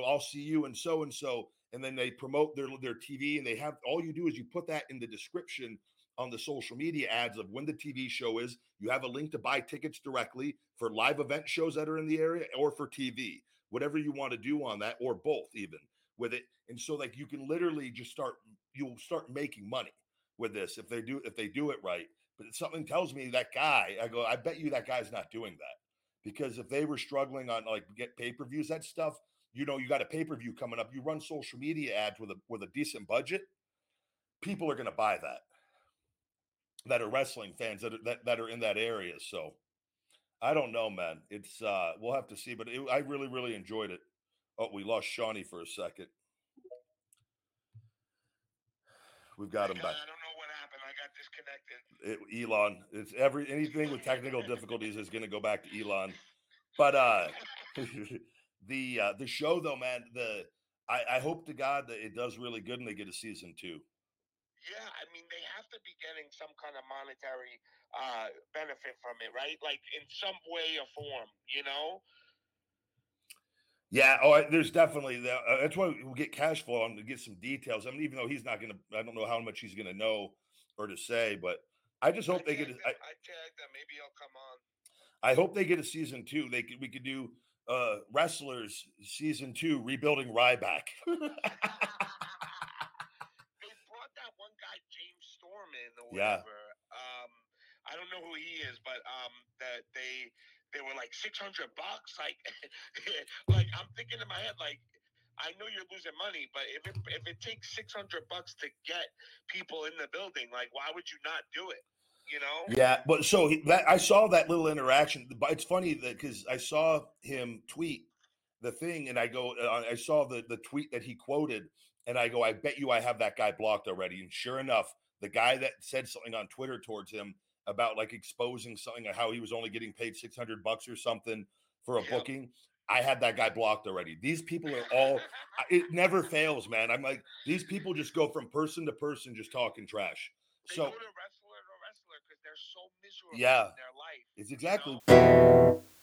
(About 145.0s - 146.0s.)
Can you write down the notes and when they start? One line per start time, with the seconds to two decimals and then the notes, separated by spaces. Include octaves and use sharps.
145.08 F2 B2 E3 F#4 G4 E5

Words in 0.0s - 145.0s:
I'll see you and so and so, and then they promote their their TV, and they have all you do is you put that in the description on the social media ads of when the TV show is. You have a link to buy tickets directly for live event shows that are in the area or for TV, whatever you want to do on that, or both, even with it. And so, like, you can literally just start, you'll start making money with this if they do if they do it right. But something tells me that guy, I go, I bet you that guy's not doing that because if they were struggling on like get pay per views, that stuff, you know, you got a pay per view coming up. You run social media ads with a with a decent budget, people are going to buy that. That are wrestling fans that are, that that are in that area. So I don't know, man. It's uh we'll have to see, but it, I really really enjoyed it. Oh, we lost Shawnee for a second. We've got him back. Got disconnected. It, Elon, it's every anything with technical difficulties is going to go back to Elon. But uh the uh the show though, man, the I, I hope to God that it does really good and they get a season two. Yeah, I mean they have to be getting some kind of monetary uh benefit from it, right? Like in some way or form, you know. Yeah, oh, there's definitely that. Uh, that's why we'll get cash flow on to get some details. I mean, even though he's not going to, I don't know how much he's going to know or to say, but I just hope I they get. I, tagged them. Maybe he'll come on. I hope they get a season two. They could, we could do uh wrestlers season two, rebuilding Ryback. They brought that one guy James Storm in or Yeah. whatever. Um, I don't know who he is, but um, that they they were like six hundred bucks. Like, like I'm thinking in my head, like. I know you're losing money, but if it, if it takes six hundred bucks to get people in the building, like why would you not do it? You know? Yeah, but so he, that I saw that little interaction. But it's funny that because I saw him tweet the thing, and I go, uh, I saw the the tweet that he quoted, and I go, I bet you I have that guy blocked already. And sure enough, the guy that said something on Twitter towards him about like exposing something, how he was only getting paid six hundred bucks or something for a Yep. booking. I had that guy blocked already. These people are all, it never fails, man. I'm like these people just go from person to person, just talking trash. They So go to wrestler to wrestler because they're so miserable Yeah. in their life. It's exactly know?